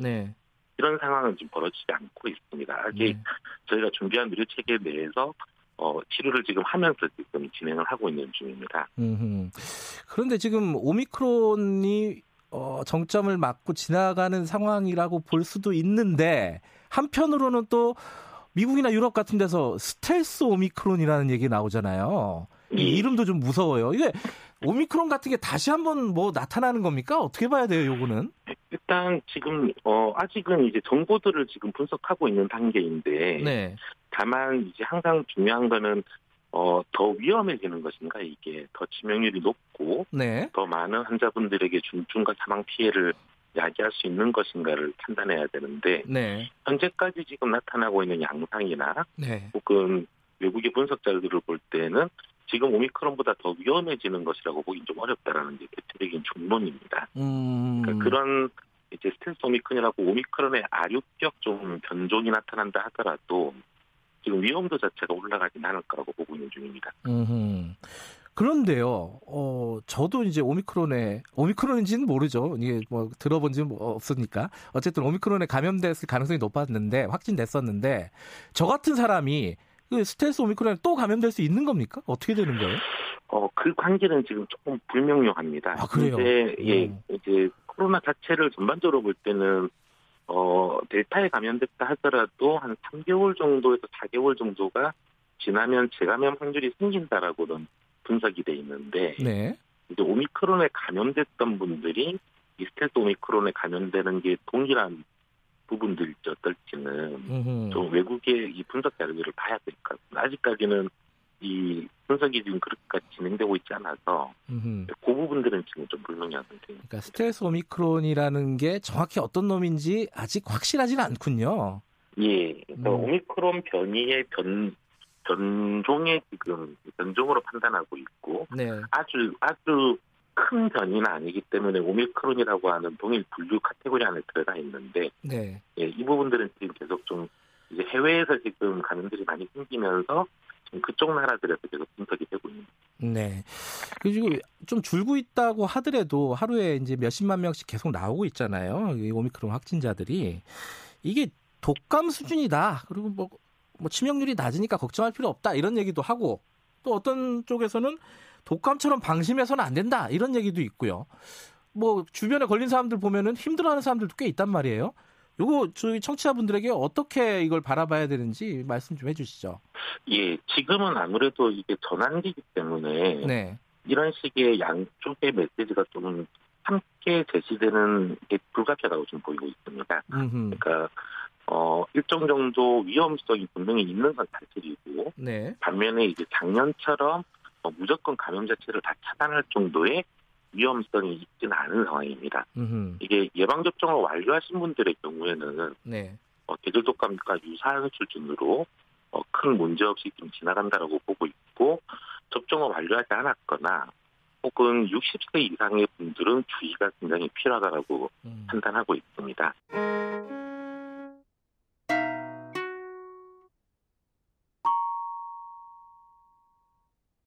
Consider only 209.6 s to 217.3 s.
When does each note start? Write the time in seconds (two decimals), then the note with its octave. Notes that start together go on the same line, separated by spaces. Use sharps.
209.71 G#3 A#4
210.26 C#4
211.89 B2 D#4 E5 F5 A#5
212.55 F#4
214.65 A#5 C#6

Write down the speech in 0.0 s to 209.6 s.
네. 이런 상황은 지금 벌어지지 않고 있습니다. 아직 네. 저희가 준비한 의료 체계 내에서 어, 치료를 지금 하면서 지금 진행을 하고 있는 중입니다. 음흠. 그런데 지금 오미크론이 어, 정점을 맞고 지나가는 상황이라고 볼 수도 있는데 한편으로는 또 미국이나 유럽 같은 데서 스텔스 오미크론이라는 얘기 나오잖아요. 이 예. 이름도 좀 무서워요. 이게 오미크론 같은 게 다시 한번 뭐 나타나는 겁니까? 어떻게 봐야 돼요, 요거는? 일단 지금 어 아직은 이제 정보들을 지금 분석하고 있는 단계인데 네. 다만 이제 항상 중요한 거는 어, 더 위험해지는 것인가, 이게. 더 치명률이 높고, 네. 더 많은 환자분들에게 중증과 사망 피해를 야기할 수 있는 것인가를 판단해야 되는데 네. 현재까지 지금 나타나고 있는 양상이나 네. 혹은 외국의 분석자들을 볼 때는 지금 오미크론보다 더 위험해지는 것이라고 보기 좀 어렵다라는 게 대표적인 중론입니다. 음. 그러니까 그런 이제 스텔스 오미크론이라고 오미크론의 아류격 좀 변종이 나타난다 하더라도 지금 위험도 자체가 올라가진 않을 거라고 보고 있는 중입니다. 음. 그런데요, 어, 저도 이제 오미크론에, 오미크론인지는 모르죠. 이게 뭐 들어본 지는 뭐 없으니까. 어쨌든 오미크론에 감염됐을 가능성이 높았는데, 확진됐었는데, 저 같은 사람이 그 스텔스 오미크론에 또 감염될 수 있는 겁니까? 어떻게 되는 거예요? 어, 그 관계는 지금 조금 불명료합니다. 아, 그래요? 이제, 예, 음. 이제 코로나 자체를 전반적으로 볼 때는 어, 델타에 감염됐다 하더라도 한 3개월 정도에서 4개월 정도가 지나면 재감염 확률이 생긴다라고는 분석이 돼 있는데 네. 이제 오미크론에 감염됐던 분들이 이 스텔스 오미크론에 감염되는 게 동일한 부분들일지 어떨지는 음흠. 좀 외국의 이 분석 자료들을 봐야 될 것 같습니다. 아직까지는 이 분석이 지금 그렇게까지 진행되고 있지 않아서 음흠. 그 부분들은 지금 좀 불명하는 중 그러니까 스텔스 오미크론이라는 게 정확히 어떤 놈인지 아직 확실하지는 않군요. 예, 그러니까 음. 오미크론 변이의 변 변종의 지금 변종으로 판단하고 있고 네. 아주 아주 큰 변이는 아니기 때문에 오미크론이라고 하는 동일 분류 카테고리 안에 들어가 있는데 네. 예, 이 부분들은 지금 계속 좀 이제 해외에서 지금 감염들이 많이 생기면서 지금 그쪽 나라들에서 계속 분석이 되고 있는. 네. 그리고 좀 줄고 있다고 하더라도 하루에 이제 몇십만 명씩 계속 나오고 있잖아요. 이 오미크론 확진자들이 이게 독감 수준이다. 그리고 뭐, 뭐 치명률이 낮으니까 걱정할 필요 없다. 이런 얘기도 하고 또 어떤 쪽에서는 독감처럼 방심해서는 안 된다 이런 얘기도 있고요. 뭐 주변에 걸린 사람들 보면은 힘들어하는 사람들도 꽤 있단 말이에요. 요거 저희 청취자분들에게 어떻게 이걸 바라봐야 되는지 말씀 좀 해주시죠. 예, 지금은 아무래도 이게 전환기이기 때문에 네. 이런 식의 양쪽의 메시지가 좀 함께 제시되는 게 불가피하다고 좀 보이고 있습니다. 음흠. 그러니까 어 일정 정도 위험성이 분명히 있는 건 사실이고 네. 반면에 이제 작년처럼 어, 무조건 감염 자체를 다 차단할 정도의 위험성이 있지는 않은 상황입니다. 음흠. 이게 예방 접종을 완료하신 분들의 경우에는 네. 어, 대절 독감과 유사한 수준으로 어, 큰 문제 없이 좀 지나간다라고 보고 있고 접종을 완료하지 않았거나 혹은 60세 이상의 분들은 주의가 굉장히 필요하다라고 음. 판단하고 있습니다.